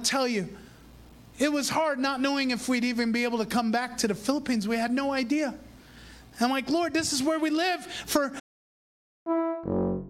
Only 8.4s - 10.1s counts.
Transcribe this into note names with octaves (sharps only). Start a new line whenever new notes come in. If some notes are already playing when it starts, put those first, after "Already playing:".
E4
F#1